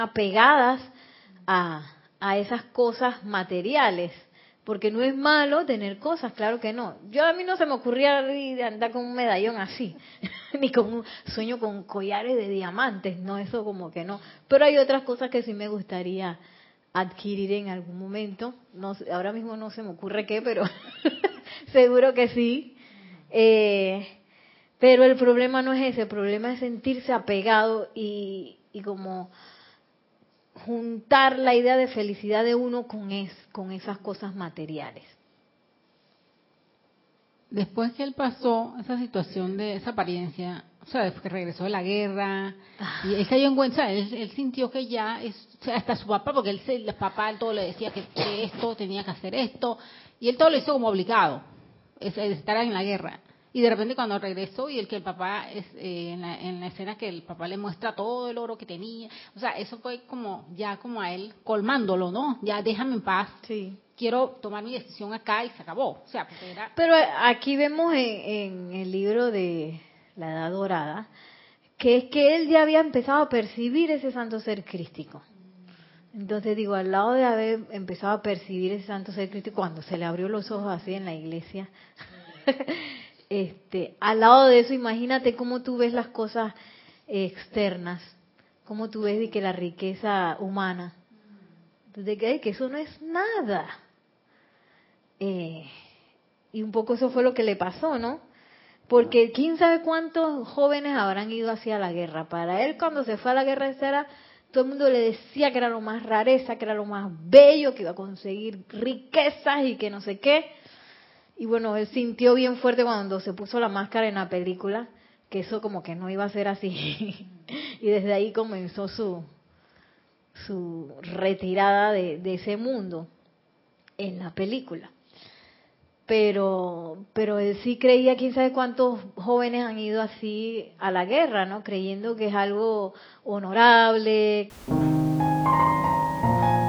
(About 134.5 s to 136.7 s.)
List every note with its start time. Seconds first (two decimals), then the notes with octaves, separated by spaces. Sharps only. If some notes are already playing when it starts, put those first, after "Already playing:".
134.68 C3 D#3
135.20 G#5
135.46 C6
135.53 A#5
135.60 C6
135.84 A#5
136.23 A#2 F3 A#5
136.42 G#5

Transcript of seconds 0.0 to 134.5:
apegadas a, a esas cosas materiales porque no es malo tener cosas, claro que no. Yo a mí no se me ocurría andar con un medallón así, ni con un sueño con collares de diamantes, no, eso como que no. Pero hay otras cosas que sí me gustaría adquirir en algún momento. No, ahora mismo no se me ocurre qué, pero seguro que sí. Eh, pero el problema no es ese, el problema es sentirse apegado y, y como juntar la idea de felicidad de uno con, es, con esas cosas materiales. Después que él pasó esa situación de esa apariencia, o sea, después que regresó de la guerra, y él cuenta, él, sintió que ya, es, hasta su papá, porque él, el papá él todo le decía que, esto tenía que hacer esto, y él todo lo hizo como obligado, es, estar en la guerra. Y de repente cuando regresó y el que el papá, es, eh, en, la, en, la, escena que el papá le muestra todo el oro que tenía, o sea, eso fue como ya como a él colmándolo, ¿no? Ya déjame en paz. Sí. Quiero tomar mi decisión acá y se acabó. O sea, era... Pero aquí vemos en, en el libro de La Edad Dorada que es que él ya había empezado a percibir ese santo ser crístico. Entonces digo, al lado de haber empezado a percibir ese santo ser crístico, cuando se le abrió los ojos así en la iglesia, este, al lado de eso, imagínate cómo tú ves las cosas externas, cómo tú ves de que la riqueza humana, de que, que eso no es nada. Eh, y un poco eso fue lo que le pasó, ¿no? Porque quién sabe cuántos jóvenes habrán ido hacia la guerra. Para él cuando se fue a la guerra era todo el mundo le decía que era lo más rareza, que era lo más bello, que iba a conseguir riquezas y que no sé qué. Y bueno, él sintió bien fuerte cuando se puso la máscara en la película, que eso como que no iba a ser así. y desde ahí comenzó su, su retirada de, ese mundo en la película. Pero pero él sí creía quién sabe cuántos jóvenes han ido así a la guerra no creyendo que es algo honorable